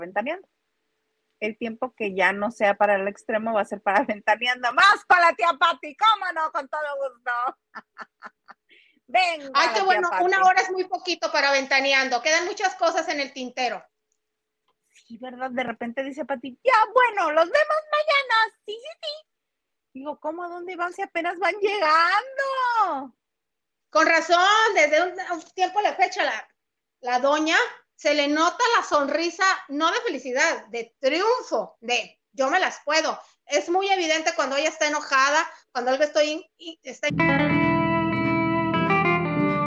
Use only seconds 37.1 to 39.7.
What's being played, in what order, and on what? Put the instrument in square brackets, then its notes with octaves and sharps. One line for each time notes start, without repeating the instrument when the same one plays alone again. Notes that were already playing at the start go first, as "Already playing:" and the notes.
Already playing: [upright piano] E1 D2 C#3 E3
[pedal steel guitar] E4
C#4
D4
[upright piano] E1 D2 D3 [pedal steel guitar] E4
[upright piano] E1 D2 C#3 [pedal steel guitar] E4
[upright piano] F2 E3 G3 [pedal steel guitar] E4
[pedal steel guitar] G4
F4
D4
[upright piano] D2 D3 G3